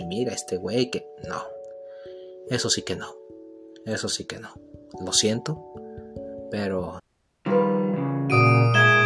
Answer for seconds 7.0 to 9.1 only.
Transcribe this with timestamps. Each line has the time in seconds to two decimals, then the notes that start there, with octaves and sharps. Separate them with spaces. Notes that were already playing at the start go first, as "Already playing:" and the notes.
7.46 D#3 F3 G3 F4 B4
7.93 C#3 E3
8.30 A#2 F#4 D5 D#6 D7 D#7
8.74 G#2 G#4 E5 G#6 E7 G7